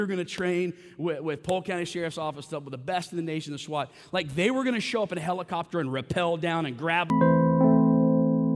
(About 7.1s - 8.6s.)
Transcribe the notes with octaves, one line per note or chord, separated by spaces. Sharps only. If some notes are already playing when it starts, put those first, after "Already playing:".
Already playing: E3 A3 C4 B5
E3 C5
A3 C4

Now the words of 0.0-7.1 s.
were going to train with, with Polk County Sheriff's Office up with the best in the nation, the SWAT. Like, they were going to show up in a helicopter and rappel down and grab